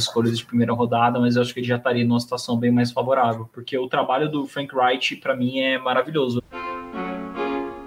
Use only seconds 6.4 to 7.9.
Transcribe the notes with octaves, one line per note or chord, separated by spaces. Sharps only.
C4 F4 A4
F#3 A3 C#4
A#3 C#4 F4 G#4